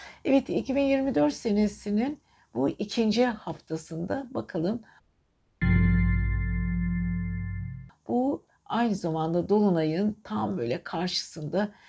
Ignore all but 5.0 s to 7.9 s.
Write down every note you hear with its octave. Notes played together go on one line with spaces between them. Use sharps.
A1 G2 C3 F3 A6 C7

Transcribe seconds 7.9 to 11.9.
bu aynı zamanda Dolunay'ın tam böyle karşısında